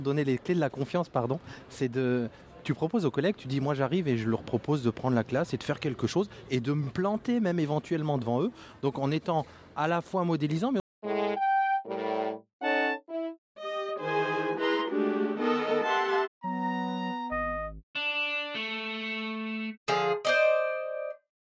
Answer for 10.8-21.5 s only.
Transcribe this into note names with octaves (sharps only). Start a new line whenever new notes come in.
A2 G#3
G5
A2 G3 A#4
C#4 D#4 A4 C#5 F#5 A5
E4
G4 D#5
D#3 E3 G#4 C5 G#5
E4 G#4 B4 A#5 C6
G#3 A3 D4 F#4 G4
D#3 B3 A4 A#4 D#5
G4 E5 F#5 A5 C6
F#3 B3 A#5
G#1 D#5
D4
A3
D3 F3 G#4 F5
C5 D5 D#5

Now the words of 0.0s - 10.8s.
donner les clés de la confiance, pardon, c'est de tu proposes aux collègues, tu dis moi j'arrive et je leur propose de prendre la classe et de faire quelque chose et de me planter même éventuellement devant eux. Donc en étant à la fois modélisant mais